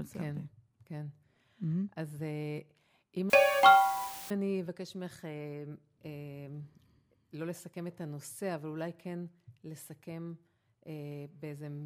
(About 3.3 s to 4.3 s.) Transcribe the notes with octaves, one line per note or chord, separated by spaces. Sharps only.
C#5 D5 G5 D#7
G5 B5 C#6 F6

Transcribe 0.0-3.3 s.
על זה כן, הרבה. כן. מהמם. אז אה, אם